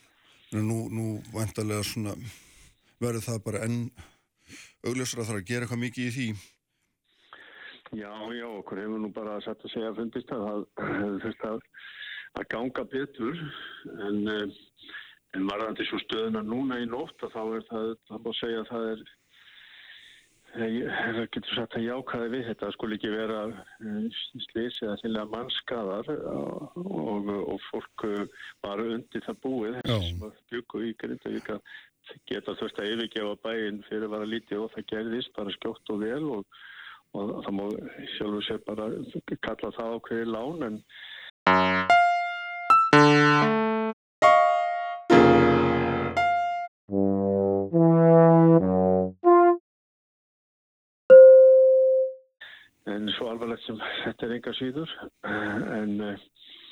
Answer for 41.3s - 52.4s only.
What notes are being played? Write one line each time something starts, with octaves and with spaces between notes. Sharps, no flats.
F#2
F5
E6
D3
A3
D#5 F5 C#6
F1 C#3 A#3 F4
F5
G2
E3
F#2
F4
C5